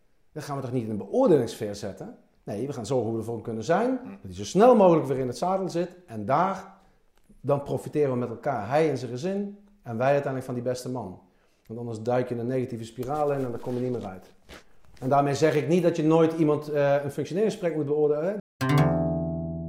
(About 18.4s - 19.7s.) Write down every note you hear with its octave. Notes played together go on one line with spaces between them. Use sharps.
C3
D3
E2